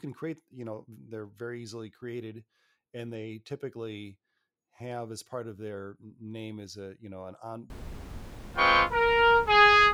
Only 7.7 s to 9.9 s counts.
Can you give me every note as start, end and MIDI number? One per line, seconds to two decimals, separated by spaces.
8.57 8.83 56
8.57 8.83 60
8.57 8.83 65
8.57 8.83 71
8.57 8.83 79
8.57 8.83 85
8.92 9.40 70
9.47 9.90 68